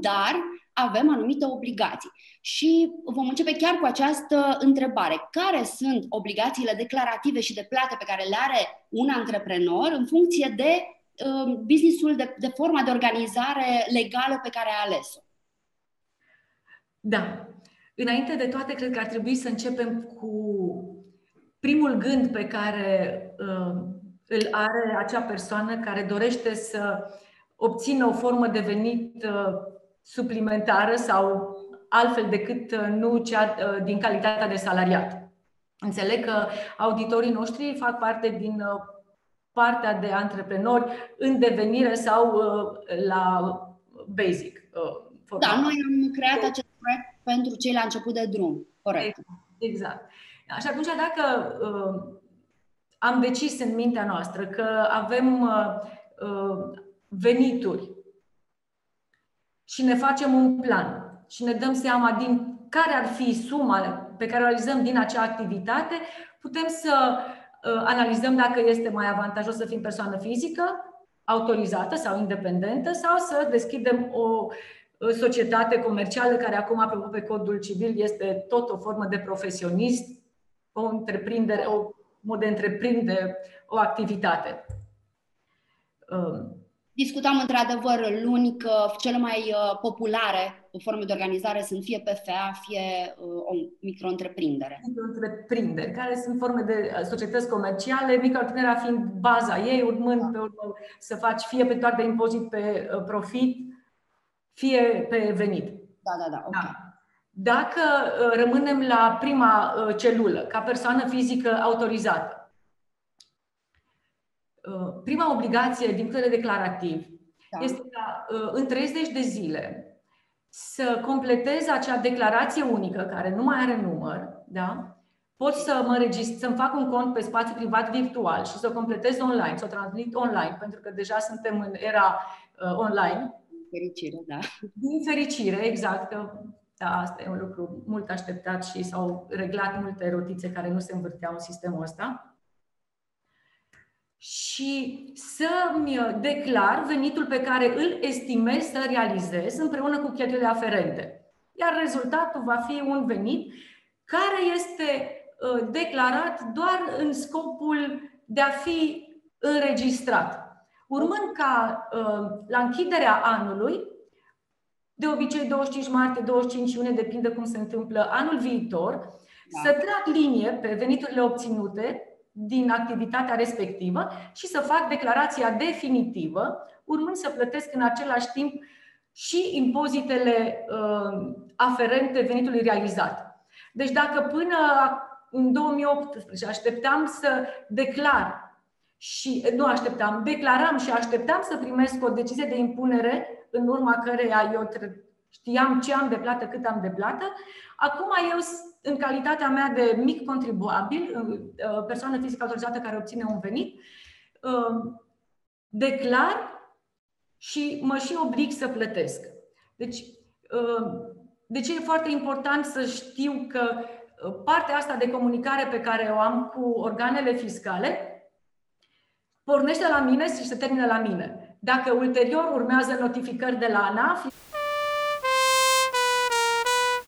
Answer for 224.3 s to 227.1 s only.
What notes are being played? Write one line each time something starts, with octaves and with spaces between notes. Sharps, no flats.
D5
C5
B4
A#4
B4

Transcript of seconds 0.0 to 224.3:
dar avem anumite obligații. Și vom începe chiar cu această întrebare. Care sunt obligațiile declarative și de plată pe care le are un antreprenor în funcție de uh, businessul, de, de forma de organizare legală pe care a ales-o? Da. Înainte de toate, cred că ar trebui să începem cu primul gând pe care uh, îl are acea persoană care dorește să obțină o formă de venit uh, suplimentară sau altfel decât uh, nu cea uh, din calitatea de salariat. Înțeleg că auditorii noștri fac parte din uh, partea de antreprenori în devenire sau la basic. Da, noi am creat acest proiect pentru cei la început de drum. Corect. Exact. Și atunci, dacă am decis în mintea noastră că avem venituri și ne facem un plan și ne dăm seama din care ar fi suma pe care o realizăm din acea activitate, putem să uh, analizăm dacă este mai avantajos să fim persoană fizică, autorizată sau independentă, sau să deschidem o societate comercială care acum, apropo pe codul civil, este tot o formă de profesionist, o întreprindere, o mod de întreprinde o activitate. Um, Discutam într-adevăr luni că cele mai uh, populare forme de organizare sunt fie PFA, fie uh, o micro-întreprindere. Micro-întreprinderi, care sunt forme de uh, societăți comerciale, micro fiind baza ei, urmând da. pe urmă să faci fie pe doar de impozit pe profit, fie pe venit. Da, da, da. Okay. da. Dacă rămânem la prima celulă, ca persoană fizică autorizată, Uh, prima obligație din punct de declarativ da. este ca uh, în 30 de zile să completez acea declarație unică care nu mai are număr, da? pot să mă registrez, să-mi fac un cont pe spațiu privat virtual și să o completez online, să o transmit online, pentru că deja suntem în era uh, online. Din fericire, da. Din fericire, exact. Că, da, asta e un lucru mult așteptat și s-au reglat multe rotițe care nu se învârteau în sistemul ăsta și să-mi declar venitul pe care îl estimez să realizez împreună cu cheltuielile aferente. Iar rezultatul va fi un venit care este uh, declarat doar în scopul de a fi înregistrat. Urmând ca uh, la închiderea anului, de obicei 25 martie, 25 iunie, depinde cum se întâmplă anul viitor, da. să trag linie pe veniturile obținute din activitatea respectivă și să fac declarația definitivă, urmând să plătesc în același timp și impozitele uh, aferente venitului realizat. Deci dacă până în 2018 așteptam să declar și nu așteptam, declaram și așteptam să primesc o decizie de impunere în urma căreia eu știam ce am de plată, cât am de plată. Acum eu, în calitatea mea de mic contribuabil, uh, persoană fizică autorizată care obține un venit, uh, declar și mă și oblig să plătesc. Deci, uh, de ce e foarte important să știu că partea asta de comunicare pe care o am cu organele fiscale pornește la mine și se termină la mine. Dacă ulterior urmează notificări de la ANAF,